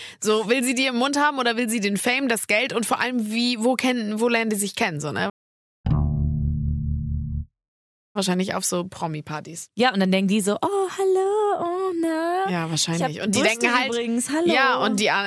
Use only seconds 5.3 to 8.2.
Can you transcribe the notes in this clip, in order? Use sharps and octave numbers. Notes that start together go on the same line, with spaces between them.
D#1 D2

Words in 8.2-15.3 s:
Wahrscheinlich auf so Promi-Partys. Ja, und dann denken die so, oh, hallo, oh, na. Ja, Ich wahrscheinlich. Und die Brüste denken halt, übrigens, hallo. ja, und die,